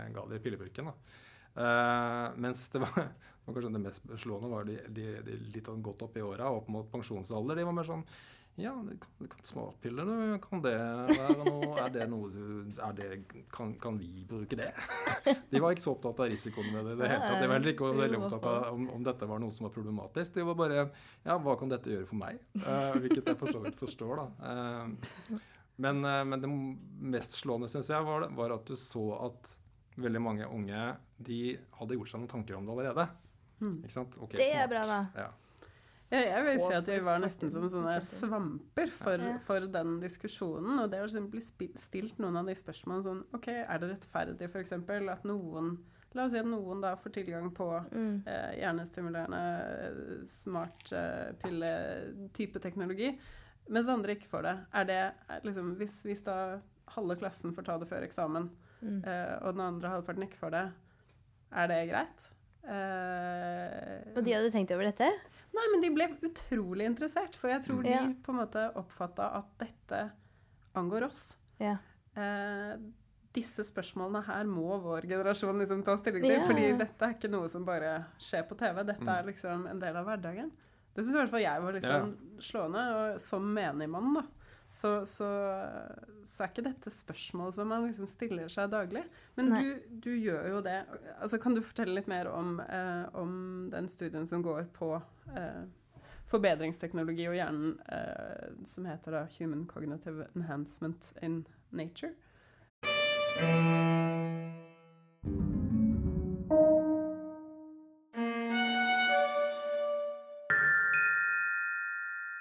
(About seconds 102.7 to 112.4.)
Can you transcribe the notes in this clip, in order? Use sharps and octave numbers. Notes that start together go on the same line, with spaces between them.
D5
E3
F1 D2 G2
D#1 G#1 E2 G3
F2 A#2 G#3 C4
A3 C#4
C#2 G2 F#3
E1 A1 D#2 F#3
D#4
A#3
F#5
D5
F6 G6 A6 A#6
D#7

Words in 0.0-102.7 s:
ga de pilleburken. da. Uh, mens det var, kanskje det mest slående var de, de, de litt sånn godt opp i åra, opp mot pensjonsalder. De var mer sånn Ja, kan, kan småpiller, du. Kan det være noe Er det noe du er det, kan, kan, vi bruke det? De var ikke så opptatt av risikoen med det i det hele tatt. De var ikke veldig opptatt av om, om, dette var noe som var problematisk. De var bare Ja, hva kan dette gjøre for meg? Uh, hvilket jeg for så vidt forstår, da. Uh, men, men, det mest slående, syns jeg, var, var at du så at veldig mange unge de hadde gjort seg noen tanker om det allerede. Mm. Okay, det er bra, da. Ja. Ja, jeg vil si at vi var nesten som sånne svamper for, for den diskusjonen. Og det å liksom bli stilt noen av de spørsmålene sånn OK, er det rettferdig f.eks. at noen La oss si at noen da får tilgang på mm. eh, hjernestimulerende eh, smartpille-type eh, teknologi, mens andre ikke får det. Er det liksom hvis, hvis da halve klassen får ta det før eksamen, mm. uh, og den andre halvparten ikke får det, er det greit? Uh, og de hadde tenkt over dette? Nei, men de ble utrolig interessert. For jeg tror mm. de på en måte oppfatta at dette angår oss. Ja. Uh, disse spørsmålene her må vår generasjon liksom ta stilling til. Ja. Fordi dette er ikke noe som bare skjer på TV. Dette mm. er liksom en del av hverdagen. Det syns i hvert fall jeg var liksom ja. slående. Og som menigmann, da så, så, så, er ikke dette spørsmål som man liksom stiller seg daglig. Men du, du, gjør jo det. Altså, kan du fortelle litt mer om, eh, om den studien som går på eh, forbedringsteknologi og hjernen, eh, som heter da Human Cognitive Enhancement in Nature?